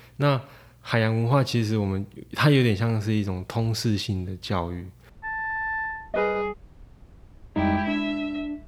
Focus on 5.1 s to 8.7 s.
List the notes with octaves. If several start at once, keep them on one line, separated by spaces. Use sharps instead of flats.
A5
G3 G#4 A#4 B4 D#5
F2 G3 G#3 D#4 E4 G4
D4 E5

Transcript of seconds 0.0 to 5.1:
那海洋文化其实我们它有点像是一种通识性的教育，